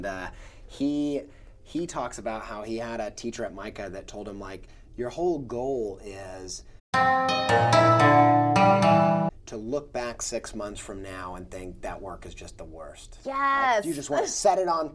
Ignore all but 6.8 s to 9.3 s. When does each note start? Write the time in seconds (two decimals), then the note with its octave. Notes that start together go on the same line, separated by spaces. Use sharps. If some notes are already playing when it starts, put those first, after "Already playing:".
6.94 C4
7.29 D#5
7.49 A#2
7.73 E4
8.00 D3
8.56 G3
8.82 E3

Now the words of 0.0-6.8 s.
uh, he he talks about how he had a teacher at MICA that told him like your whole goal is